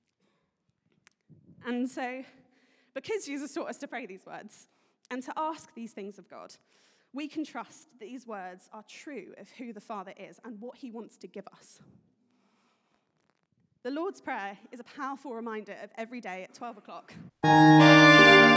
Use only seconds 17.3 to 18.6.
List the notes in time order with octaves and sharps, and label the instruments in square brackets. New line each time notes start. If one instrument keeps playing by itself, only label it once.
[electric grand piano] D#3 [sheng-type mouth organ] G#5 A#5
[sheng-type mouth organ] D4 A5 C6 [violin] F5 D6
[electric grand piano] A#3 G4